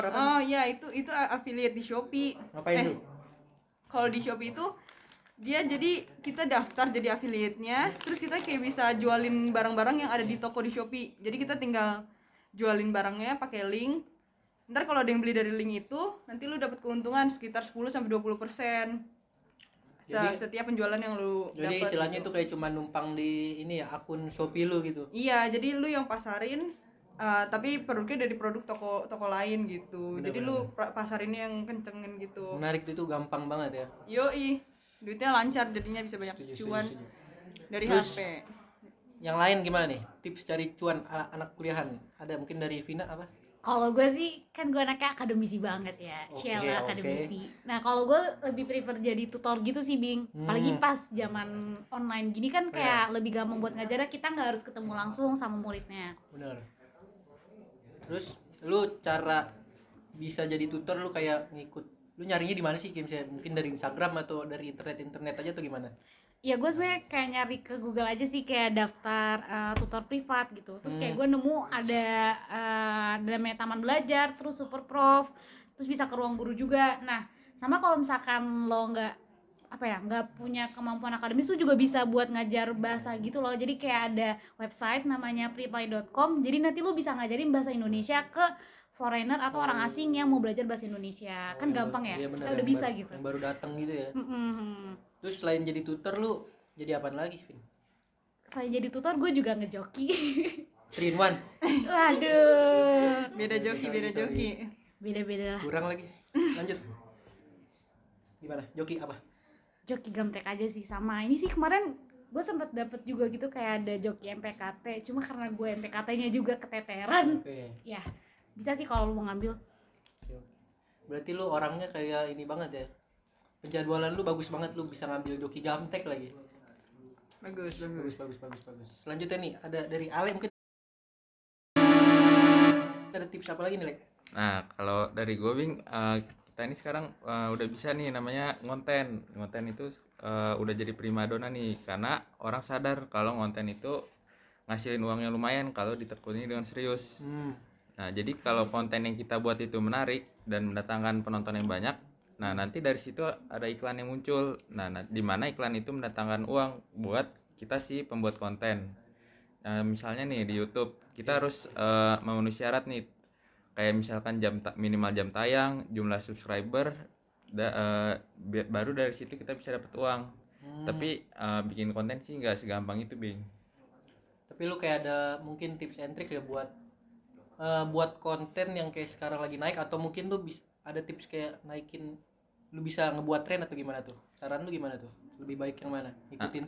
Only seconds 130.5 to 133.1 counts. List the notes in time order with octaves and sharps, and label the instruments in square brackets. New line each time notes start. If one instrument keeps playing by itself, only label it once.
[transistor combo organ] E3 C#4 D4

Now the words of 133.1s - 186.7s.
ada tips apa lagi nih, Lek? Nah kalau dari gue Bing eh, Kita ini sekarang eh, udah bisa nih namanya ngonten Ngonten itu eh, udah jadi primadona nih Karena orang sadar kalau ngonten itu Ngasilin uangnya lumayan kalau ditekuni dengan serius Hmm. Nah, jadi kalau konten yang kita buat itu menarik dan mendatangkan penonton yang banyak, nah nanti dari situ ada iklan yang muncul. Nah, na- di mana iklan itu mendatangkan uang buat kita sih pembuat konten. Nah, misalnya nih di YouTube kita harus eh, memenuhi syarat nih kayak misalkan jam minimal jam tayang, jumlah subscriber, da- bi- baru dari situ kita bisa dapat uang. Hmm. Tapi eh, bikin konten sih nggak segampang itu, Bing. Tapi lu kayak ada mungkin tips and trick ya buat eh, buat konten yang kayak sekarang lagi naik atau mungkin lu bisa ada tips kayak naikin lu bisa ngebuat tren atau gimana tuh? Saran lu gimana tuh? Lebih baik yang mana? Ikutin